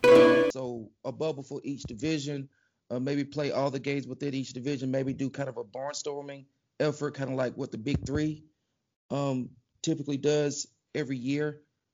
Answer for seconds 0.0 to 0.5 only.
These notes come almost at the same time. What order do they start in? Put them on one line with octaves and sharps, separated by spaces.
B4 C#5 E4 D4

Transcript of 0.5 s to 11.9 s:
So a bubble for each division. Uh, maybe play all the games within each division. Maybe do kind of a barnstorming effort, kind of like what the Big Three um, typically does every year.